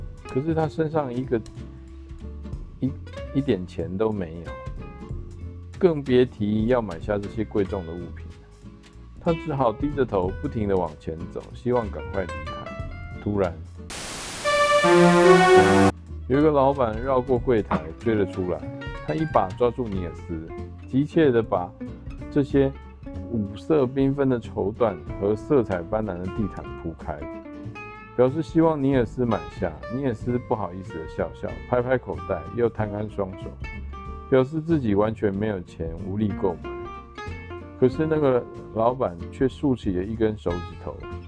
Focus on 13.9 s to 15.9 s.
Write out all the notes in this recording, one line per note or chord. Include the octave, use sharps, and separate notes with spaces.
D5
F3
F#4
G2